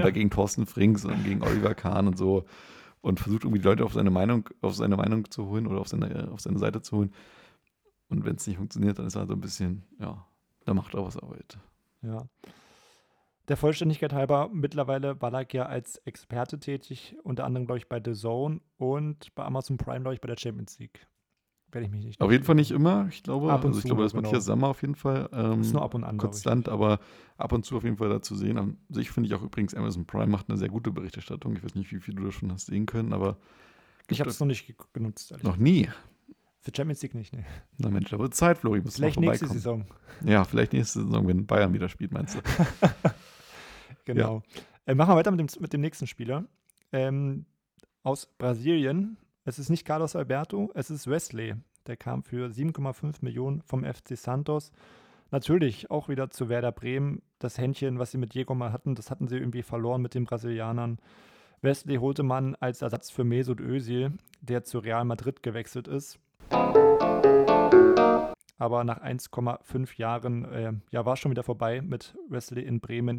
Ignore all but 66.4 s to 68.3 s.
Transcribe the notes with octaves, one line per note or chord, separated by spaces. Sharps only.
C#3 F3 G#3 B3
C#3 A4
F3 A3 D4
C#3 G#4
F3 A3 D4
A2 F#4
F#3 A#3 D#4